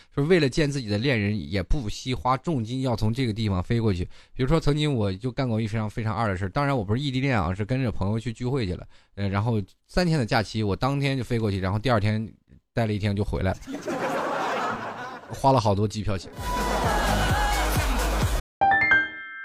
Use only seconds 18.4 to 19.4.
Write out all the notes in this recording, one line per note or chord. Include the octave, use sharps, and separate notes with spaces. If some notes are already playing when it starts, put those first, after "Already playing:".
G5
A6
C7
G6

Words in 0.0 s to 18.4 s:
是为了见自己的恋人，也不惜花重金要从这个地方飞过去。比如说，曾经我就干过一非常非常二的事。当然，我不是异地恋啊，是跟着朋友去聚会去了。呃，然后三天的假期，我当天就飞过去，然后第二天待了一天就回来了，花了好多机票钱。